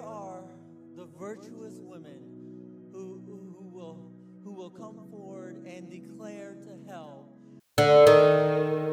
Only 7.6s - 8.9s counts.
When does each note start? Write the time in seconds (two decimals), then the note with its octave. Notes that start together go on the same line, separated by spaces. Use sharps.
7.78 D3
8.07 D#3